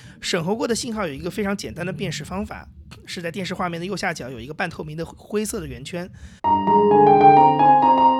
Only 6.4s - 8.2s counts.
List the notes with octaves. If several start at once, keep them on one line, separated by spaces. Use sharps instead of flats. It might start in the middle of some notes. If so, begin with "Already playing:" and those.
G2 A#5
G#3 A#5
D3 G#5
G5
D3
G5
C4 A#5
C4 G#5
C4 A#5
A#5